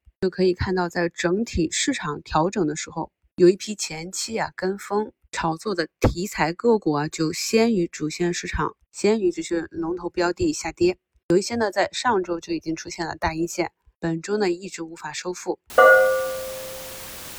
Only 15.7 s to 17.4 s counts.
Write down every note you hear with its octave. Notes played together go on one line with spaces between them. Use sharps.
C5 D#5 F#5 D6